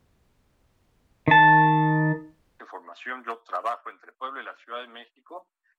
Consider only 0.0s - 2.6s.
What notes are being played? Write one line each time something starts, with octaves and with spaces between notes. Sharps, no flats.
D#3 A5